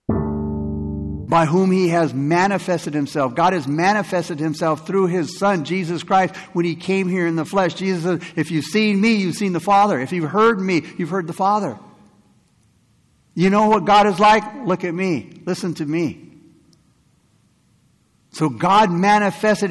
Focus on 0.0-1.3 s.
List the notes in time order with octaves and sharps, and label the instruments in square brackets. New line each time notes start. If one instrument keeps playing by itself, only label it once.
[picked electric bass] D2 G2 G3 A3